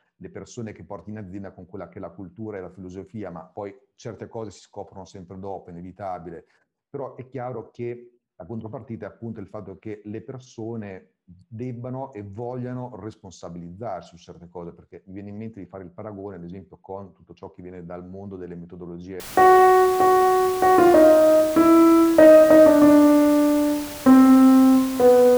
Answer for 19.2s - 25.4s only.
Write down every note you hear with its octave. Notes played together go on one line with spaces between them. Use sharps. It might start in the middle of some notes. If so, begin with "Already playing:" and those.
F#4
F#4
F#4
F4
D#4
E4
D#4
D#4
D4
D4
C4
B3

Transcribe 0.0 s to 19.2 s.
Le persone che porti in azienda con quella che è la cultura e la filosofia, ma poi certe cose si scoprono sempre dopo, inevitabile. Però è chiaro che la contropartita è appunto il fatto che le persone debbano e vogliano responsabilizzarsi su certe cose, perché mi viene in mente di fare il paragone, ad esempio, con tutto ciò che viene dal mondo delle metodologie